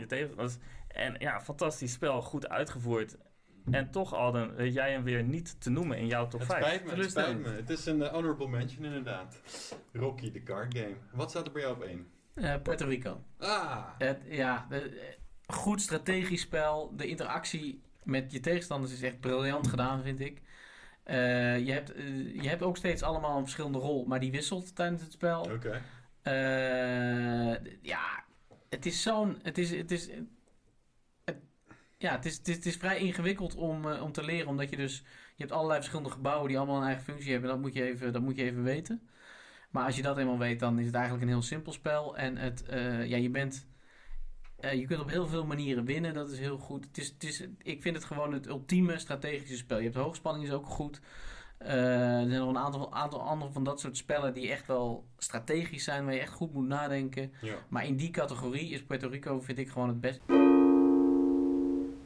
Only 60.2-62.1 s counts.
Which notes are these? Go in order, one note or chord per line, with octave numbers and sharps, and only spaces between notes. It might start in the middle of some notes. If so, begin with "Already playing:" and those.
C#4 F4 A4 A#4 C#5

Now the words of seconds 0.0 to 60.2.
je tegenstanders. En ja, fantastisch spel, goed uitgevoerd. En toch, Alden, weet jij hem weer niet te noemen in jouw top Het 5. spijt me, het spijt me. Het is een eh, honorable mention inderdaad. Rocky, de card game. Wat staat er bij jou op 1? Eh, Puerto Rico. Ah! Het, ja, de- eh, goed strategisch spel. De interactie met je tegenstanders is echt briljant gedaan, vind ik. Eh, je, hebt, je hebt ook steeds allemaal een verschillende rol, maar die wisselt tijdens het spel. Oké. Eh, ja, het is zo'n. Het is. Het is ja, het is, het, is, vrij ingewikkeld om, eh, om te leren, omdat je dus. Je hebt allerlei verschillende gebouwen die allemaal een eigen functie hebben. Dat moet je even, dat moet je even weten. Maar als je dat eenmaal weet, dan is het eigenlijk een heel simpel spel. En het, eh, ja, je bent. eh, je kunt op heel veel manieren winnen, dat is heel goed. Het is, het is, ik vind het gewoon het ultieme strategische spel. Je hebt hoogspanning, is ook goed. Eh, er zijn nog een aantal, aantal andere van dat soort spellen die echt wel strategisch zijn, waar je echt goed moet nadenken. Ja. Maar in die categorie is Puerto Rico, vind ik gewoon het best.